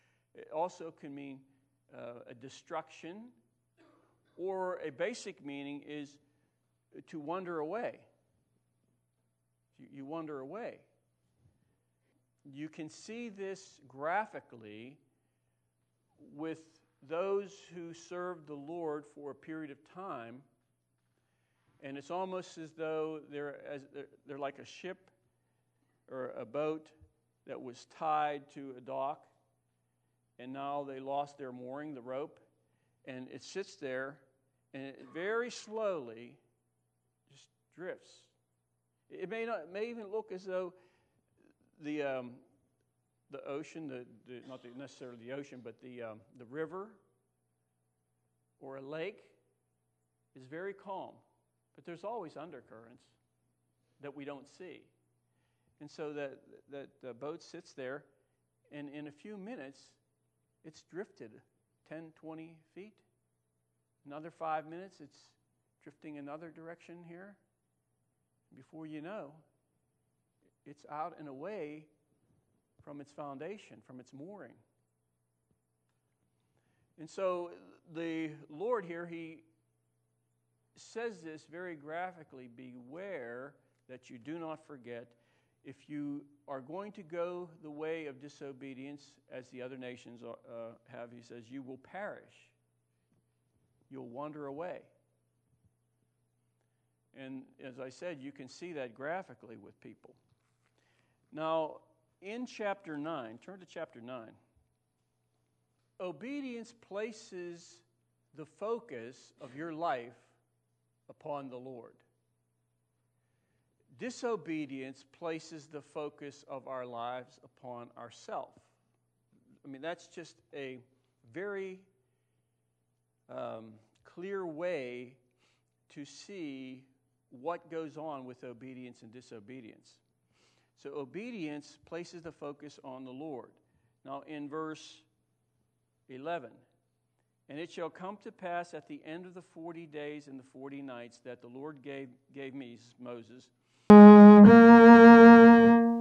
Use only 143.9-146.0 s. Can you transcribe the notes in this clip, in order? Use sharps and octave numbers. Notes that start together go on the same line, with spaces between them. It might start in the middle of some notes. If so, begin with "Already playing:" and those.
Already playing: G#3
A#3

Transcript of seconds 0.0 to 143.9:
it also can mean uh, a destruction, or a basic meaning is to wander away. You, you wander away. You can see this graphically with those who served the Lord for a period of time and it's almost as though they're, as, they're, they're like a ship or a boat that was tied to a dock, and now they lost their mooring, the rope, and it sits there, and it very slowly just drifts. It may not, it may even look as though the um, the ocean, the, the, not the, necessarily the ocean, but the um, the river or a lake is very calm. But there's always undercurrents that we don't see. And so that, that the boat sits there, and in a few minutes, it's drifted 10, 20 feet. Another five minutes, it's drifting another direction here. Before you know, it's out and away from its foundation, from its mooring. And so the Lord here, He says this very graphically beware that you do not forget. If you are going to go the way of disobedience, as the other nations uh, have, he says, you will perish. You'll wander away. And as I said, you can see that graphically with people. Now, in chapter 9, turn to chapter 9. Obedience places the focus of your life upon the Lord. Disobedience places the focus of our lives upon ourself. I mean, that's just a very um, clear way to see what goes on with obedience and disobedience. So, obedience places the focus on the Lord. Now, in verse 11, and it shall come to pass at the end of the forty days and the forty nights that the Lord gave, gave me, Moses,